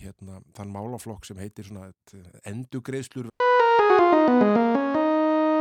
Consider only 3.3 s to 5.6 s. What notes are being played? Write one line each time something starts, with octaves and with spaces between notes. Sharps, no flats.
B4
A#4
G#4
F#4
F4
D#4
B3
G#3
A#3
C#4
D#4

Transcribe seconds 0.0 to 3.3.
hérna, þann málaflokk sem heitir endugreðslur